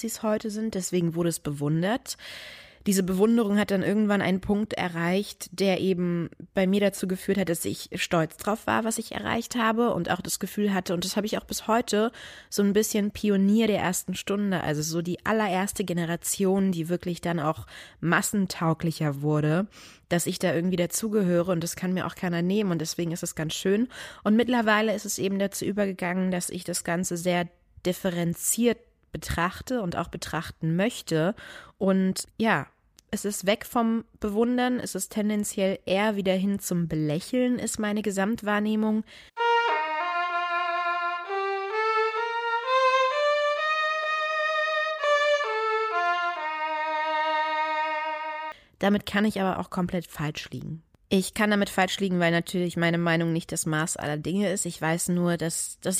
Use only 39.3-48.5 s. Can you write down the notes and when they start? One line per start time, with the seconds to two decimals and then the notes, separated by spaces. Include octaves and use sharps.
39.39 A#4
39.69 D#4
40.00 F4
40.32 F4
41.26 G4
41.72 A4
42.19 A#4
42.66 C5
43.13 D5
43.60 D#5
44.06 D#5
45.00 D5
45.46 A4
45.93 F4
46.40 D#4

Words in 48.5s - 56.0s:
Damit kann ich aber auch komplett falsch liegen. Ich kann damit falsch liegen, weil natürlich meine Meinung nicht das Maß aller Dinge ist. Ich weiß nur, dass, dass